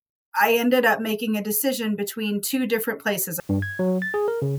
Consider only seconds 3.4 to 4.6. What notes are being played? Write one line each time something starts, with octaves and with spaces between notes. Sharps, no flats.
G2
G#6
F#3
A6
G#4
A#4
C#3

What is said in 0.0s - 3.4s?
I ended up making a decision between two different places.